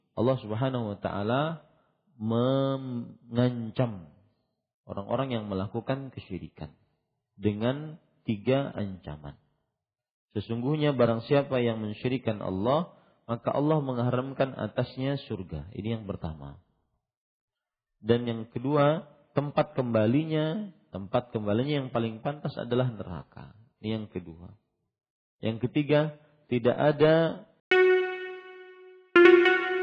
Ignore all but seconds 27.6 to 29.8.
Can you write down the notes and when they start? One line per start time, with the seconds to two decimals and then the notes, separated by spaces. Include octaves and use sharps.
27.71 F#4
29.16 F4
29.25 F#4
29.45 F#4